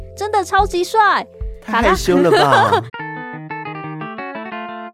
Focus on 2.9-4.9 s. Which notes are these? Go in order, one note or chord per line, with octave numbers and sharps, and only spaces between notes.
A#4
D#3 A4
B3
D#3
D#3 A4
D#3 G#4
G4
D#3
A3 G4
C#4 F#4
A3 E4
F#4
A3 F4
A3